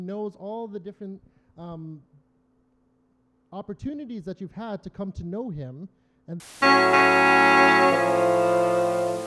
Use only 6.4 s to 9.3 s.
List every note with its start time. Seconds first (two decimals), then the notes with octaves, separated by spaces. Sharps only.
6.62 A2 F#3 C#4
6.94 C#4
7.89 A2 F3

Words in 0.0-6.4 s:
knows all the different um, opportunities that you've had to come to know Him, and